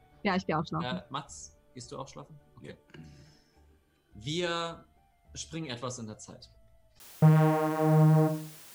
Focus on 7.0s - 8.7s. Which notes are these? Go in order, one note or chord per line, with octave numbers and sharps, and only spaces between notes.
D#3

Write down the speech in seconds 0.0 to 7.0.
Ja, ich gehe auch schlafen. Äh, Mats, gehst du auch schlafen? Okay. Wir springen etwas in der Zeit.